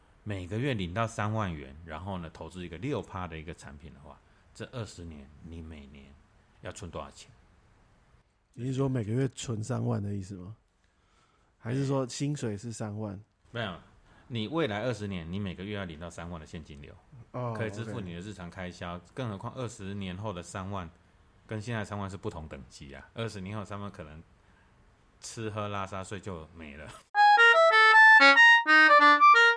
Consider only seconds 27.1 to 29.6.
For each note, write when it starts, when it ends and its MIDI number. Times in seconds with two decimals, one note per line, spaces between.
27.16 27.36 80
27.38 27.51 70
27.54 27.70 76
27.71 27.92 69
27.93 28.18 81
28.20 28.30 61
28.36 28.55 82
28.68 28.87 63
28.89 28.99 74
29.00 29.13 62
29.20 29.31 86
29.35 29.50 70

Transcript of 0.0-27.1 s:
每个月领到三万元，然后呢投资一个六趴的一个产品的话，这二十年你每年要存多少钱？你是说每个月存三万的意思吗？还是说薪水是三万？没有，你未来二十年，你每个月要领到三万的现金流，哦，可以支付你的日常开销。更何况二十年后的三万，跟现在三万是不同等级啊。二十年后三万可能吃喝拉撒睡就没了。